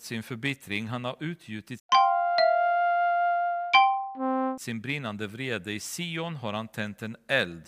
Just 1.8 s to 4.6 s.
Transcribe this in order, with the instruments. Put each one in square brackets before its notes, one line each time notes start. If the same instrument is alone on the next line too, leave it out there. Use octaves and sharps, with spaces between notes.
[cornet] F5 [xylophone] G5 C6
[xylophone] E5
G5 C6 D7
[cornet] C4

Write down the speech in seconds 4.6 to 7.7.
sin brinnande vrede. I Sion har han tänt en eld